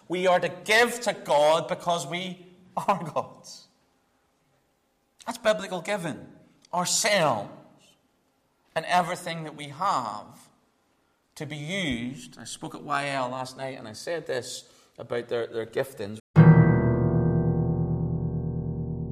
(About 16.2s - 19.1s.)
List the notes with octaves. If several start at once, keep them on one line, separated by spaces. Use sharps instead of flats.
D#1 B2 E3 A#3 G6 B6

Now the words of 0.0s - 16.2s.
We are to give to God because we are God's. That's biblical giving. Ourselves and everything that we have to be used. I spoke at YL last night and I said this about their, their giftings.